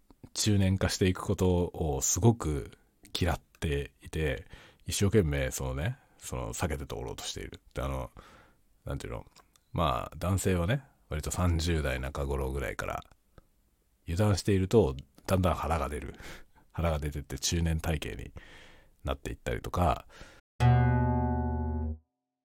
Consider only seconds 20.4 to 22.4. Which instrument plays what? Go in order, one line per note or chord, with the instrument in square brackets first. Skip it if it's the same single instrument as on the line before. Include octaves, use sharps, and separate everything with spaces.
[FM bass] D#2 [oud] B2